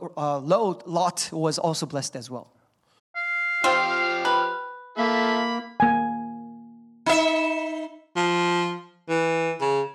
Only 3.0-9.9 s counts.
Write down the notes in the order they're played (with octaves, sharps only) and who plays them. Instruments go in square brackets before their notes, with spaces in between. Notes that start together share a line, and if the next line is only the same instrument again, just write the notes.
[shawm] F5
[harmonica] F3 G4 F6 [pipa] C4 F4
[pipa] B4
[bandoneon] A#3 [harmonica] F4 A4 E5 [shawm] B5
[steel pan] A#3 G#5
[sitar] D#4 E5
[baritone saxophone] F3
E3
C#3